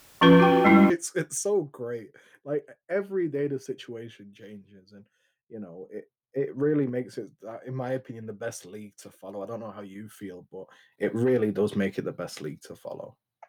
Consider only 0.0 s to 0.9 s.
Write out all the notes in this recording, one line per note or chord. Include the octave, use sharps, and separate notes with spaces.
F3 C#4 F4 B4
F#4 G5
G3 G#3 E4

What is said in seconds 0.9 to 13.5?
It's it's so great. Like every day the situation changes, and you know it it really makes it, uh, in my opinion, the best league to follow. I don't know how you feel, but it really does make it the best league to follow.